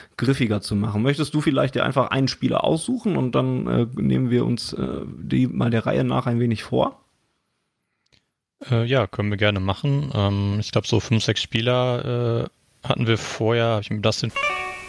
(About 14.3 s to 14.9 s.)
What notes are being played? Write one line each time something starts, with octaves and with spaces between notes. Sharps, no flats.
C#5
D5
F#4